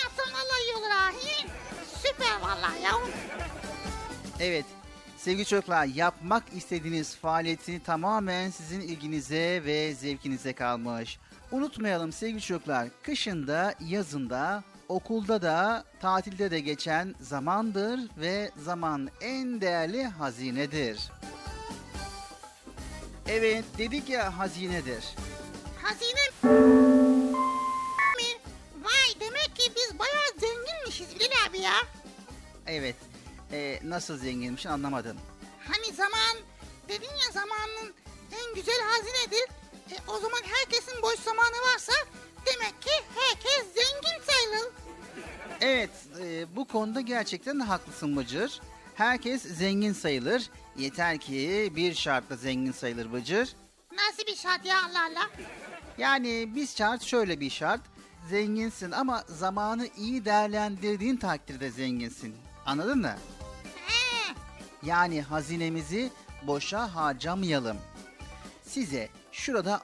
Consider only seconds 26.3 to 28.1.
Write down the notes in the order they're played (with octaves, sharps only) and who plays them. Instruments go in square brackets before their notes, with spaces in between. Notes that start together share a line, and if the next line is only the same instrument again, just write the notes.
[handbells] B3 C4 A4 D5
C6
C#6 A6 B6 C#7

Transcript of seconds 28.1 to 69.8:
mi? Vay demek ki biz bayağı zenginmişiz Bilal abi ya. Evet. Ee, nasıl zenginmiş anlamadım. Hani zaman dedin ya zamanın en güzel hazinedir. E, o zaman herkesin boş zamanı varsa demek ki herkes zengin sayılır. Evet e, bu konuda gerçekten haklısın Bıcır. Herkes zengin sayılır. Yeter ki bir şartla zengin sayılır Bıcır. Nasıl bir şart ya Allah Allah? Yani bir şart şöyle bir şart. Zenginsin ama zamanı iyi değerlendirdiğin takdirde zenginsin. Anladın mı? Yani hazinemizi boşa harcamayalım. Size şurada